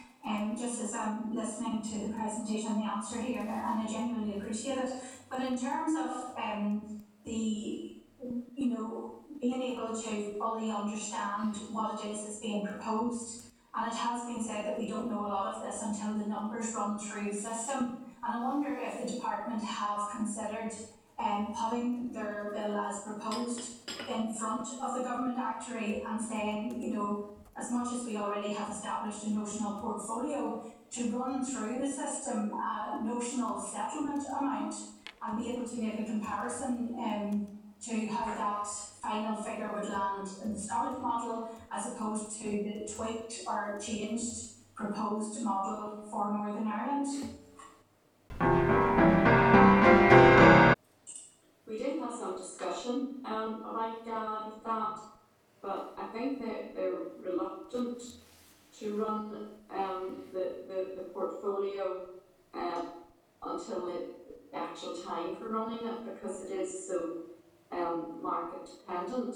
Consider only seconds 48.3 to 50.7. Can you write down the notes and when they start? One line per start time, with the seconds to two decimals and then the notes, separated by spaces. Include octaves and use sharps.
48.41 E2 C3 F3
48.69 G2 G3 A#3
48.97 F2 E3 G3 C#4 E4
49.25 C2 C3 G3 A#3
49.53 G2 G3 C4 G4
49.82 G#2 G3 C4 F4
50.10 C#2 C3 F3 C4
50.38 C2 C3 E3 A#3 C#4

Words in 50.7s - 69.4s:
We did have some discussion um, about uh, that, but I think that they're reluctant to run um, the, the, the portfolio uh, until the actual time for running it because it is so um, market dependent.